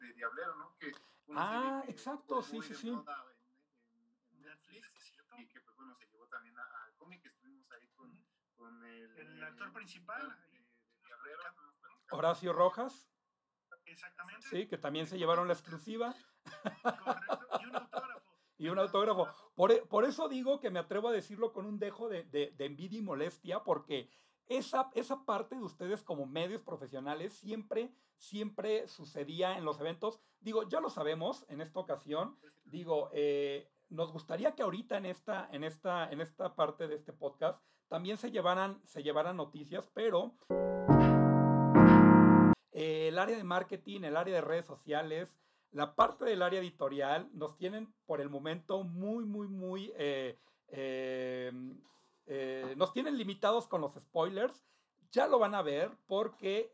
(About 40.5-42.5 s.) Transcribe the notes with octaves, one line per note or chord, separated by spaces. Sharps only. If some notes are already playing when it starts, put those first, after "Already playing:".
Already playing: F#3 C#4 G#4 B4
C#3 F#3 A#3 D#4
G#2 F3 A#3